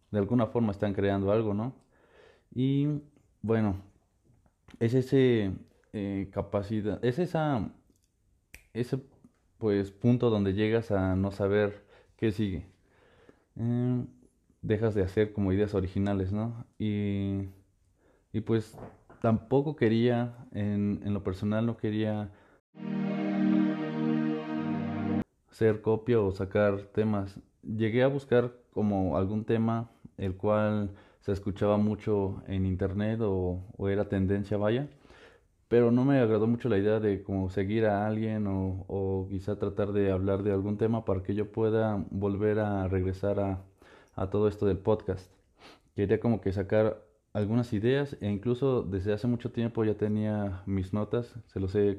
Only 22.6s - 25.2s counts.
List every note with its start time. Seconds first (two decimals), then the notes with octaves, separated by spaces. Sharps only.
22.73 D#3 G3 A#3 D#4
23.62 D#3 A#3 D#4
24.52 G2 D#3 A#3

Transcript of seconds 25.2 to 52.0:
hacer copia o sacar temas. Llegué a buscar como algún tema el cual se escuchaba mucho en internet o, era tendencia, vaya. Pero no me agradó mucho la idea de como seguir a alguien o, o quizá tratar de hablar de algún tema para que yo pueda volver a regresar a, a todo esto del podcast. Quería como que sacar algunas ideas e incluso desde hace mucho tiempo ya tenía mis notas, se los he